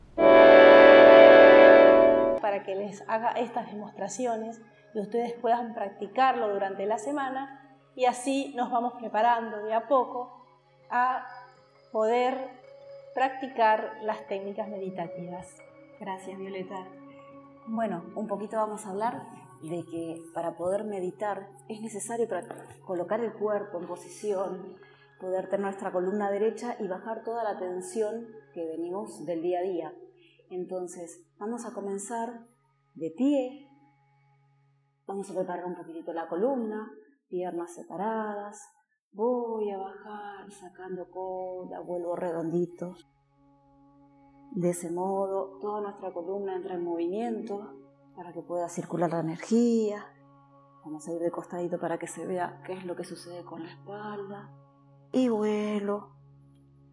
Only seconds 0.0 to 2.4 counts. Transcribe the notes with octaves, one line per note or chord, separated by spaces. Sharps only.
D2 B2 G3 E4 C#5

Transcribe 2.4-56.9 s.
para que les haga estas demostraciones y ustedes puedan practicarlo durante la semana y así nos vamos preparando de a poco a poder practicar las técnicas meditativas. Gracias, Violeta. Bueno, un poquito vamos a hablar de que para poder meditar es necesario colocar el cuerpo en posición, poder tener nuestra columna derecha y bajar toda la tensión que venimos del día a día. Entonces, vamos a comenzar de pie, vamos a preparar un poquitito la columna, piernas separadas, Voy a bajar sacando cola, vuelvo redondito. De ese modo, toda nuestra columna entra en movimiento para que pueda circular la energía. Vamos a ir de costadito para que se vea qué es lo que sucede con la espalda. Y vuelo.